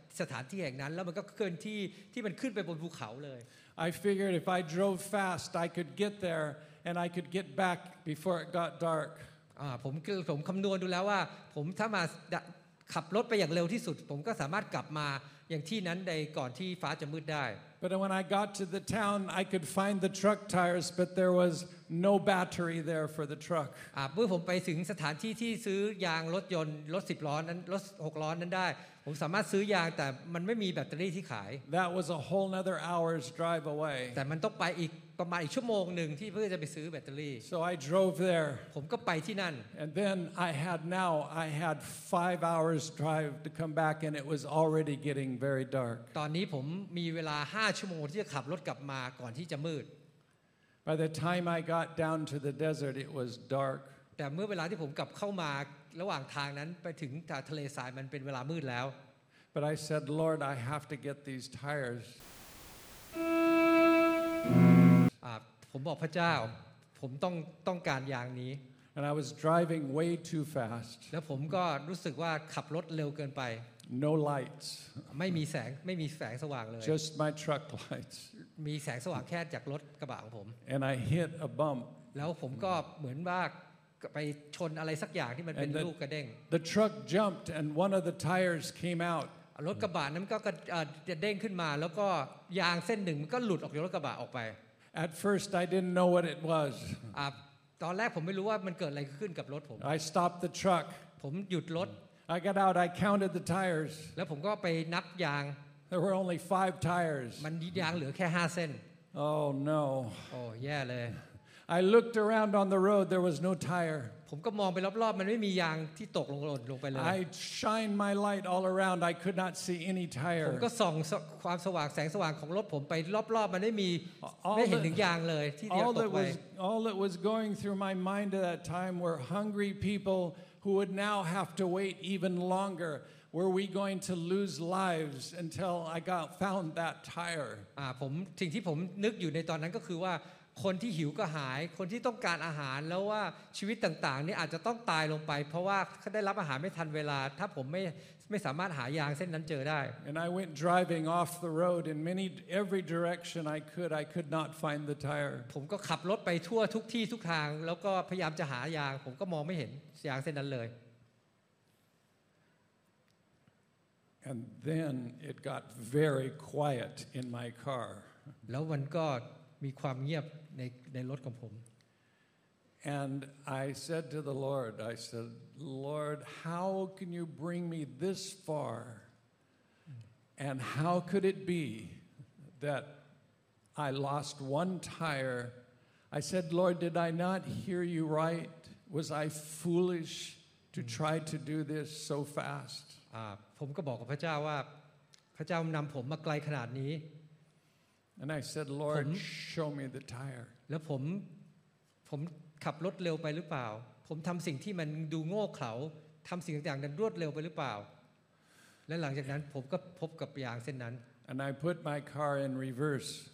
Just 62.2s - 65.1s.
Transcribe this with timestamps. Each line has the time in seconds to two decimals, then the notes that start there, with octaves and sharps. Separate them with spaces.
63.17 E4
64.46 F2 B2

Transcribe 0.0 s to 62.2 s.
สถานที่แห่งนั้น แล้วมันก็เกินที่ที่มันขึ้นไปบนภูเขาเลย I figured if I drove fast, I could get there and I could get back before it got dark. อ่าผมคือผมคำนวณดูแล้วว่าผมถ้ามาดะขับรถไปอย่างเร็วที่สุด ผมก็สามารถกลับมาอย่างที่นั้นในก่อนที่ฟ้าจะมืดได้ But when I got to the town, I could find the truck tires, but there was no battery there for the truck. อ่าเมื่อผมไปถึงสถานที่ที่ซื้อยางรถยนต์รถ 10 ล้อนั้นรถ 6 ล้อนั้นได้ ผมสามารถซื้อยางแต่มันไม่มีแบตเตอรี่ที่ขาย That was a whole nother hour's drive away. แต่มันต้องไปอีกประมาณอีกชั่วโมงหนึ่งที่เพื่อจะไปซื้อแบตเตอรี่ So I drove there. ผมก็ไปที่นั่น And then I had now, I had five hours drive to come back, and it was already getting very dark. ตอนนี้ผม มีเวลา 5 ชั่วโมงที่จะขับรถกลับมาก่อนที่จะมืด By the time I got down to the desert, it was dark. แต่เมื่อเวลาที่ผมกลับเข้ามาระหว่างทางนั้นไปถึงทะเลทรายมันเป็นเวลามืดแล้ว But I said, Lord, I have to get these tires.